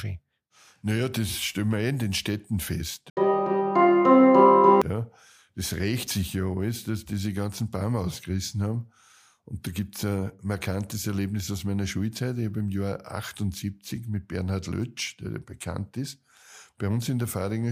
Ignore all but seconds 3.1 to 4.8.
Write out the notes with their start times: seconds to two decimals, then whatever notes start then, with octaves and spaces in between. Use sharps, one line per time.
3.17 G3 D#5
3.46 G3
3.75 F4
4.05 C4
4.34 G3
4.64 G3